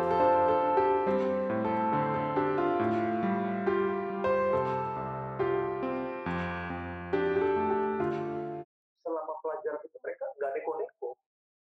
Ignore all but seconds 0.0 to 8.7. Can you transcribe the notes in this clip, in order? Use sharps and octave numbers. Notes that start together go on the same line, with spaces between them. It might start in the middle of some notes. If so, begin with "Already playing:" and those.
Already playing: F2 F4 G4 A4 C5
A4
D4 C5
A4
D4
G4
G3 C4
A2
A4
D3 C5
A4
D4 G4
F4
A2
G3
F4 G4
G3
C5
C3 A4
C2
F4 G4
C4
F2
F2
D4 G4
G4
A4
A3
G4
D3 F4